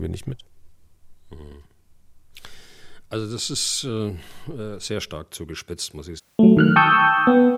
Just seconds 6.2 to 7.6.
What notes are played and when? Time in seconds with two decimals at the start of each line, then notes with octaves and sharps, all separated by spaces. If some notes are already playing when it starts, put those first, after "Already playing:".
6.39 F#3 A3
6.57 D#3 F6 F#6
6.76 G5 A5 C#6 D#6 E6 G6
7.27 B3